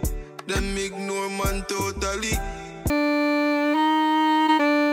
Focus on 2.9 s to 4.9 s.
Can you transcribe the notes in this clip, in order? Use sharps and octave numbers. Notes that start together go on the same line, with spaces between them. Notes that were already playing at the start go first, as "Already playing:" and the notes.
Already playing: D4
D#4
D#4
D4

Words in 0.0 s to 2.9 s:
Them ignore man totally.